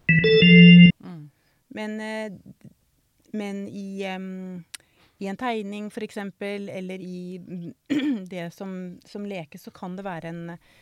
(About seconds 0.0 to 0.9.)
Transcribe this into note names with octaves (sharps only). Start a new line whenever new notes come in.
E3
A4
F3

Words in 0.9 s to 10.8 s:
Mm. Men, eh, men i, em, i en tegning f.eks., eller i det som, som lekes, så kan det være en